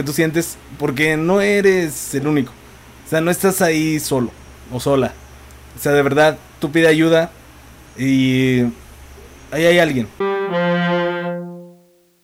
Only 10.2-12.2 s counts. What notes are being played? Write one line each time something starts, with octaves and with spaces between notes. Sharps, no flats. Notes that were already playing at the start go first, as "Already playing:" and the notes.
Already playing: G3
F3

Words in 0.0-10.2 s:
tú sientes porque no eres el único. O sea, no estás ahí solo o sola. O sea, de verdad, tú pide ayuda y ahí hay alguien.